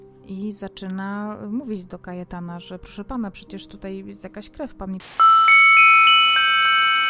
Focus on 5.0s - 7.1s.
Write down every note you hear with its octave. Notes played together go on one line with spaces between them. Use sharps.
E6
C#7
D#7
F#7
G6
G6